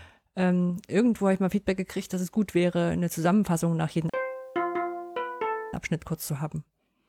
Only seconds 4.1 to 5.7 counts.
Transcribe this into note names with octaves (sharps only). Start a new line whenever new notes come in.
C5
F4
F4
B4
A4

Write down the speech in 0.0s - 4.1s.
Ähm, irgendwo habe ich mal Feedback gekriegt, dass es gut wäre, eine Zusammenfassung nach jedem